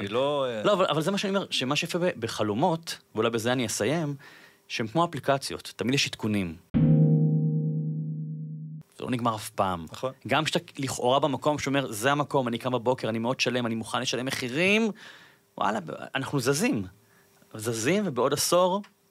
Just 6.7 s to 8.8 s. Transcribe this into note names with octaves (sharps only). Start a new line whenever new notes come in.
D#3 E3 G#3 A#3 C4 D4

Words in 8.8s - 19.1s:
זה לא נגמר אף פעם. נכון. גם כשאתה לכאורה במקום שאומר, זה המקום, אני קם בבוקר, אני מאוד שלם, אני מוכן לשלם מחירים, וואלה, אנחנו זזים. זזים, ובעוד עשור,